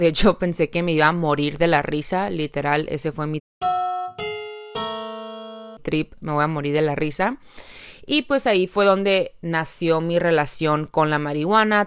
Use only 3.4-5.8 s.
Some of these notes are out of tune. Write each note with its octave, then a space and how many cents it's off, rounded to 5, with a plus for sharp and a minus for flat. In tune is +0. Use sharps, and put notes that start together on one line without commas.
F#4 -30 E5 +0
G#4 +35 F5 +0
A3 +0 A#4 +0